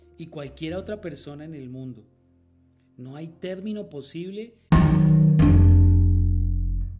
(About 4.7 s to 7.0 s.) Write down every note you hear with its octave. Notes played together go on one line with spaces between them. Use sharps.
D#3 F#3
F1 D4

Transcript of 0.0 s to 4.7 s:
y cualquier otra persona en el mundo. No hay término posible